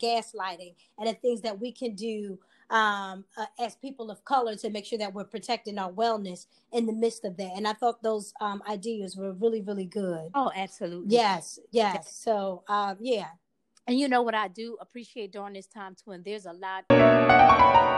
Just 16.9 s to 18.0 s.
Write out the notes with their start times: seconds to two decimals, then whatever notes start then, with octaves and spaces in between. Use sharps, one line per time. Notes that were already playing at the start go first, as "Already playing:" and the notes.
Already playing: B2 A#3 D4 C#5
16.99 E5
17.29 F#5
17.39 G5
17.49 C#6
17.59 B5
17.74 A#5